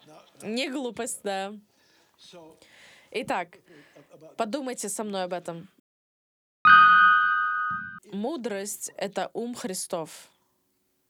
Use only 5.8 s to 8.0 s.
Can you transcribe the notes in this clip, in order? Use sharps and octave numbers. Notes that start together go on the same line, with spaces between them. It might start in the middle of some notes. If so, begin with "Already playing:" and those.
D#6 F#6 G6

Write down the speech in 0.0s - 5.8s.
Не глупость, да. Итак, подумайте со мной об этом.